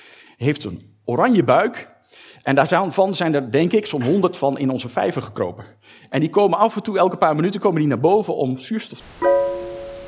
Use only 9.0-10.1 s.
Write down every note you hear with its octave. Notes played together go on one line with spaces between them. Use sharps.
F4 A4 C#5 F5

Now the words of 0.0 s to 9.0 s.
Heeft een oranje buik. En daarvan zijn er, denk ik, zo'n honderd van in onze vijver gekropen. En die komen af en toe, elke paar minuten, komen die naar boven om zuurstof